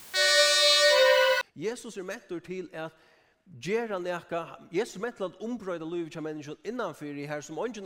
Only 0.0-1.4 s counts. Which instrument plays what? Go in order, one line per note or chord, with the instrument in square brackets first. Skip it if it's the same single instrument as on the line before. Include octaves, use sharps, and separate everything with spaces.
[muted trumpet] F#4 [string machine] D5
[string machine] C5 B5 F#6